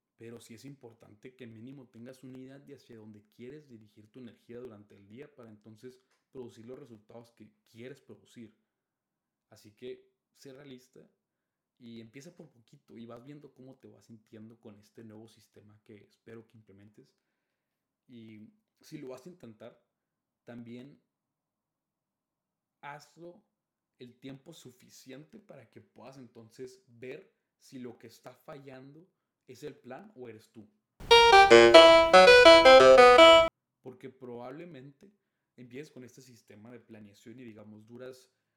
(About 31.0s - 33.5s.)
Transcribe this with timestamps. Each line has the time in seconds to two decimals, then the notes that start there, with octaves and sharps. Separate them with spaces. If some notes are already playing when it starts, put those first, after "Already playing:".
31.11 A#4
31.32 G4
31.50 A#2
31.74 E4
32.13 F#3
32.27 B4
32.45 E4
32.65 C4
32.80 C3
32.98 B3
33.18 E4